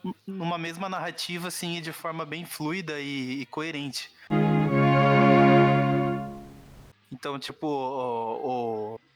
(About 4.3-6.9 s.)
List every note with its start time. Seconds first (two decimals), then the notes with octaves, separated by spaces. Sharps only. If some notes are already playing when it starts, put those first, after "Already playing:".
Already playing: D#3 G#3 C#4 F4 G#4
4.71 C#3 G#3 F4 C#5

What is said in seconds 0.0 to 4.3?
numa mesma narrativa, assim, de forma bem fluida e, e coerente.